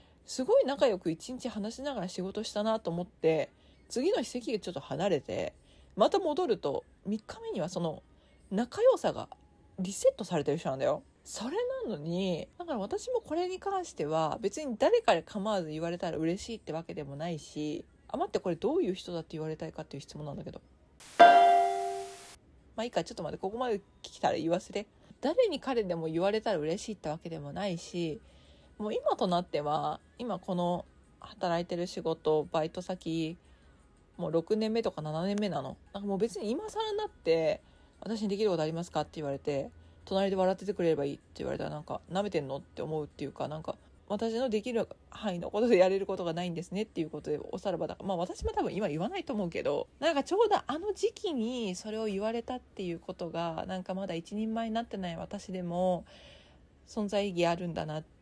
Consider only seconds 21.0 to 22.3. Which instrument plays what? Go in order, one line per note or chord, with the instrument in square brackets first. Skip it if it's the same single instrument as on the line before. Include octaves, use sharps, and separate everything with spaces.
[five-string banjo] G4 F5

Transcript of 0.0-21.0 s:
すごい仲良く一日話しながら仕事したなと思って次の席がちょっと離れて また戻ると3日目にはその 仲良さがリセットされてる人なんだよ。それなのに、だから私もこれに関しては別に誰かで構わず言われたら嬉しいってわけでもないし、あ、待ってこれどういう人だって言われたいかっていう質問なんだけど。